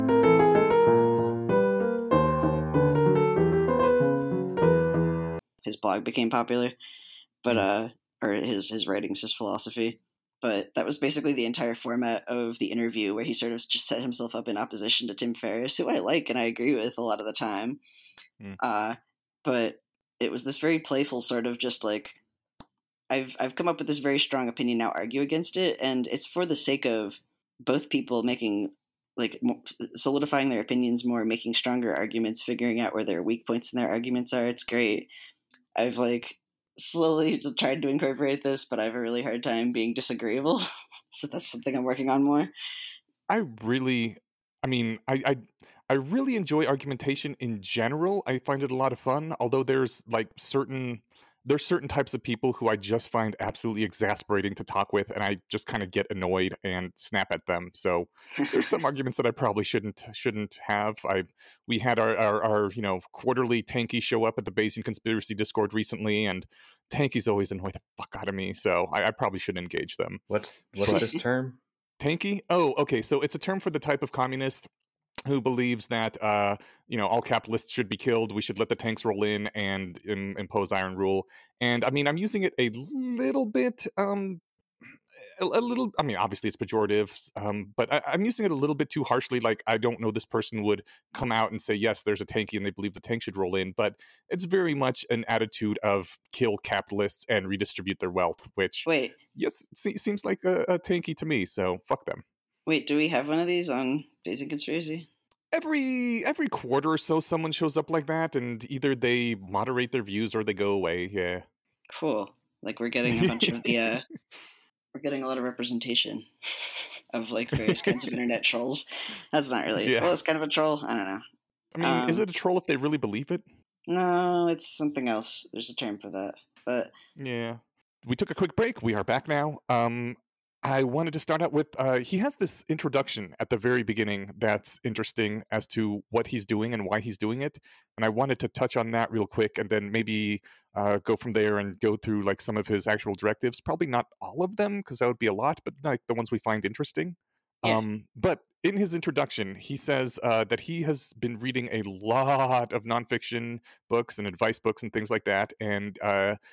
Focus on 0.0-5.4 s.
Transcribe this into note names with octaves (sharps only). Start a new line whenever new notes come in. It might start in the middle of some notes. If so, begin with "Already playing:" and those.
Already playing: A2 C4
A#4
E3 A4
G#4
G#3 A4
A#4
A#2
A#2
G3 B4
A#3
D#2 C5
D#2
D3 B4
A#4
F#3
A4
E2 G4
G4
B3 C5
C5
B4
C#3
F#3
A#4
E2 B4
E2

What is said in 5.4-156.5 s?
his blog became popular. But uh, or his his writings, his philosophy. But that was basically the entire format of the interview, where he sort of just set himself up in opposition to Tim Ferriss, who I like and I agree with a lot of the time. Mm. Uh, but it was this very playful sort of just like I've I've come up with this very strong opinion now argue against it and it's for the sake of both people making like solidifying their opinions more making stronger arguments figuring out where their weak points in their arguments are it's great I've like slowly tried to incorporate this but I have a really hard time being disagreeable so that's something I'm working on more I really, I mean, I, I, I really enjoy argumentation in general. I find it a lot of fun. Although there's like certain, there's certain types of people who I just find absolutely exasperating to talk with, and I just kind of get annoyed and snap at them. So there's some arguments that I probably shouldn't shouldn't have. I we had our, our our you know quarterly Tanky show up at the Bayesian Conspiracy Discord recently, and Tanky's always annoy the fuck out of me. So I, I probably should engage them. What's what's this term? Tanky? Oh, okay. So it's a term for the type of communist who believes that uh, you know all capitalists should be killed. We should let the tanks roll in and im- impose iron rule. And I mean, I'm using it a little bit. Um, a, a little. I mean, obviously it's pejorative, um, but I, I'm using it a little bit too harshly. Like I don't know this person would come out and say yes, there's a tanky, and they believe the tank should roll in. But it's very much an attitude of kill capitalists and redistribute their wealth, which wait yes, se- seems like a, a tanky to me. So fuck them. Wait do we have one of these on Bayesian Conspiracy every every quarter or so someone shows up like that and either they moderate their views or they go away yeah Cool. Like we're getting a bunch of the uh we're getting a lot of representation of like various kinds of internet trolls. That's not really Yeah. well, it's kind of a troll. I don't know. i mean is Um, it a troll if they really believe it No, it's something else. There's a term for that. But yeah we took a quick break we are back now um i wanted to start out with uh he has this introduction at the very beginning that's interesting as to what he's doing and why he's doing it. And i wanted to touch on that real quick and then maybe uh, go from there and go through like some of his actual directives. Probably not all of them because that would be a lot but like the ones we find interesting. Yeah. Um, but in his introduction, he says uh, that he has been reading a lot of nonfiction books and advice books and things like that, and uh,